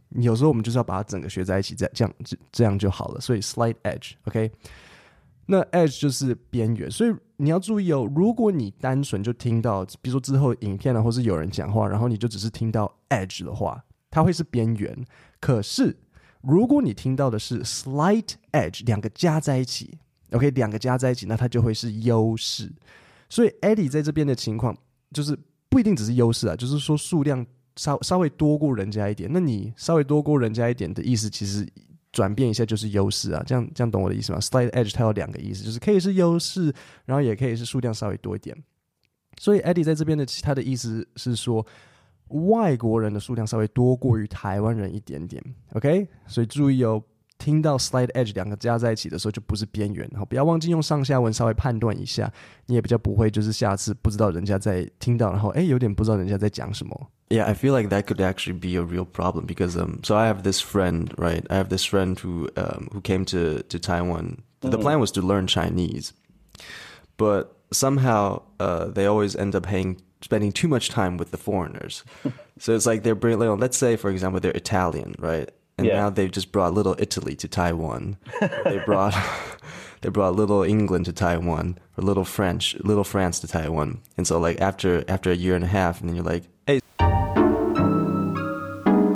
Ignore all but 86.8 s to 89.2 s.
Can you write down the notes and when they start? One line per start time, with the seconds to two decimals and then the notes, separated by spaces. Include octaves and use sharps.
86.99 G#1 F2 G#2 D5 G5 A#5
87.36 A3 D4 D#4 F4 F#4 A4
87.75 G2 E3 C#4 D#4 E6
88.35 C#5 D#6 F6
88.86 G3 A3 B3 D4 D#4 G#4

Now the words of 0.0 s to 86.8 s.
有时候我们就是要把它整个学在一起，这样这样这样就好了。所以 slight edge，OK。那 edge 就是边缘，所以你要注意哦。如果你单纯就听到，比如说之后影片啊，或是有人讲话，然后你就只是听到 edge 的话，它会是边缘。可是 如果你听到的是 slight edge，两个加在一起，OK，两个加在一起，那它就会是优势。所以 Eddie 在这边的情况，就是不一定只是优势啊，就是说数量稍稍微多过人家一点。那你稍微多过人家一点的意思，其实。转变一下就是优势啊，这样这样懂我的意思吗？Slight edge 它有两个意思，就是可以是优势，然后也可以是数量稍微多一点。所以 Eddie 在这边的其他的意思是说，外国人的数量稍微多过于台湾人一点点。OK，所以注意哦。听到 slight edge 两个加在一起的时候，就不是边缘。然后不要忘记用上下文稍微判断一下，你也比较不会就是下次不知道人家在听到，然后诶有点不知道人家在讲什么。Yeah, I feel like that could actually be a real problem because um, so I have this friend, right? I have this friend who um who came to to Taiwan. The plan was to learn Chinese, but somehow uh they always end up paying spending too much time with the foreigners. so it's like they're bringing, let's say for example they're Italian, right? And yeah. now they've just brought little Italy to Taiwan. they brought they brought little England to Taiwan, or little French, little France to Taiwan. And so like after after a year and a half, and then you're like, hey,